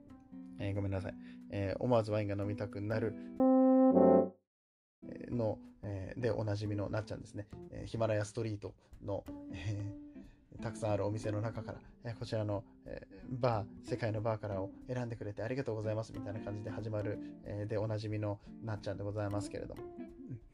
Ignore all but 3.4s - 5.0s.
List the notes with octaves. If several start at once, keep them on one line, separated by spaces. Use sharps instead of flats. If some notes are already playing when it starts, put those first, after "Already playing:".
Already playing: C4
G2 F#3 A3 C4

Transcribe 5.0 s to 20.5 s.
の、えー、でおなじみのなっちゃんですね。えヒマラヤストリートの、えたくさんあるお店の中から、えこちらの、えバー、世界のバーからを選んでくれてありがとうございますみたいな感じで始まる、えでおなじみのなっちゃんでございますけれども、